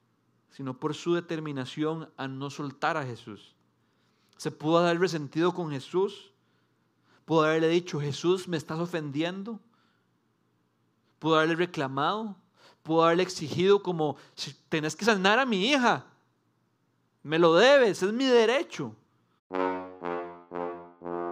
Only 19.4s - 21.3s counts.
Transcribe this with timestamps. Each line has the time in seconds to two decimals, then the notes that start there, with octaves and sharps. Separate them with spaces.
19.51 F#2
20.02 F2
20.51 F2
21.01 F2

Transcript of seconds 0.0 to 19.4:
sino por su determinación a no soltar a Jesús. Se pudo haber resentido con Jesús. Pudo haberle dicho, Jesús, me estás ofendiendo. pudo haberle reclamado, pudo haberle exigido como, tenés que sanar a mi hija, me lo debes, es mi derecho.